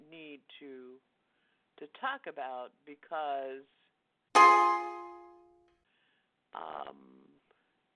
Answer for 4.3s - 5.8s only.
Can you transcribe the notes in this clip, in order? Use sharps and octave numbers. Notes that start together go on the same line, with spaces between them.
F4 G#4 C6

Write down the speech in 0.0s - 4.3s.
need to to talk about because